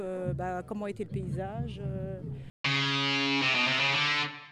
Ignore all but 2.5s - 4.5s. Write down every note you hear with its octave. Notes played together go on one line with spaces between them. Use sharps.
C#3
C3
B2
C3
C#3
D3